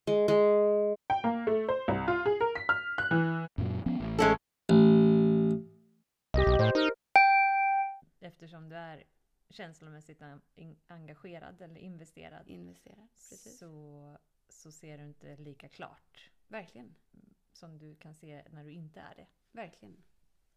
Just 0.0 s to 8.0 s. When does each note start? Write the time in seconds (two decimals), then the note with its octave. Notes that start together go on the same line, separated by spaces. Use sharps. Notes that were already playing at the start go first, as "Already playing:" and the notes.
0.07 G#3
0.28 G#3
1.10 G5
1.24 A#3
1.47 A3
1.69 C5
1.88 C2
2.08 F4
2.26 G#4
2.41 A#4
2.55 B6
2.69 F6
2.98 F#6
3.11 E3
3.58 F#2 A#2 F#3
3.86 F3 B3 C#4
4.00 A1
4.19 G#3 C#4 A4
4.69 A1
6.34 C2 G4 D#5
6.47 B1
6.59 A2 C5
6.75 D#4 A#4
7.16 G5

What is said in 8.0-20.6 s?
eftersom du är känslomässigt engagerad eller investerad Investera. Precis. så, så ser du inte lika klart Verkligen. som du kan se när du inte är det. Verkligen.